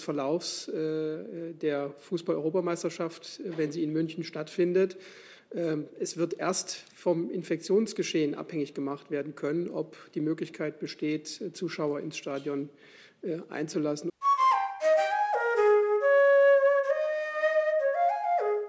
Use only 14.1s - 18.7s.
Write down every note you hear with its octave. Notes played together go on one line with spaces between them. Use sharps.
C#6
C6
G5
D#5
G5
G#5
A#4
G#4
C#5
C#5
D#5
C#5
F5
G#5
F5
G#4